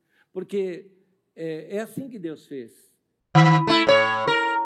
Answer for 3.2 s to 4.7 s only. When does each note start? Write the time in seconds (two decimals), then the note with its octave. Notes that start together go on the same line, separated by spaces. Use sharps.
3.35 D#3
3.67 A3 E4
3.87 A2 C#5
4.27 A#4